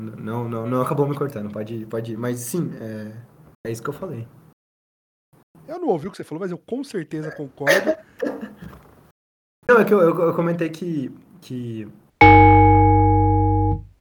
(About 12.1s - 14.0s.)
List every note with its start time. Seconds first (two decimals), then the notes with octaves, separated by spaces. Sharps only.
12.21 G1 G2 D#4 A#4 G#5 C#7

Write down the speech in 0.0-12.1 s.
não, não, não acabou me cortando, pode ir, pode ir. Mas sim, é, é isso que eu falei. Eu não ouvi o que você falou, mas eu com certeza concordo. Não, é que eu, eu, eu comentei que, que